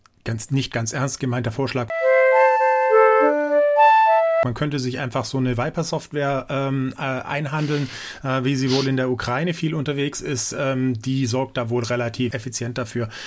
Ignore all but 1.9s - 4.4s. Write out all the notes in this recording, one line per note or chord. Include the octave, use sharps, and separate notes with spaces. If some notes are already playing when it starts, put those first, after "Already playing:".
Already playing: E5
C5
A5
C5
A4
D4
D5
A5
E5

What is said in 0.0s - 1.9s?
ganz nicht ganz ernst gemeinter Vorschlag.